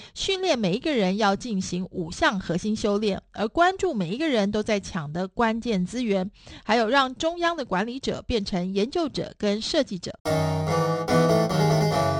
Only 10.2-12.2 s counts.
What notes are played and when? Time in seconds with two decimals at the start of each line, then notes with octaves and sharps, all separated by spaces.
10.26 F#2 D#3 D#4
10.67 G#2 E3
11.08 G#2 B2 E3 B3
11.29 A2 A3
11.50 D#2 F#3
11.53 D#3
11.60 G#3
11.70 A2 A3
11.81 G#3
11.91 F#2 C#3 E3 F#3